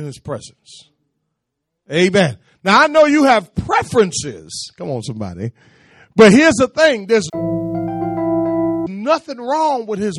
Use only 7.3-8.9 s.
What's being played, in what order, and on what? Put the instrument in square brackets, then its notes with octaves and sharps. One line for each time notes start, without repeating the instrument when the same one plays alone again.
[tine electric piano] A1 A2 F3 E4 E5
F5
G5
F4 F5
E4 E5
E4 E5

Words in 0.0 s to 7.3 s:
in His presence. Amen. Now I know you have preferences. Come on, somebody. But here's the thing. There's